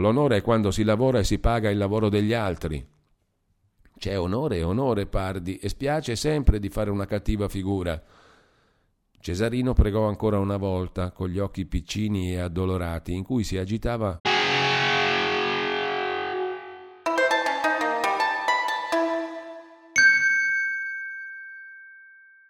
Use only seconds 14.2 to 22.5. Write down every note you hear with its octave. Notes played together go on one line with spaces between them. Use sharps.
F#4 G#4
E4
C5
A5
C#4
D#4
A#3
G3
A5
B5
A5
E4
G6 C#7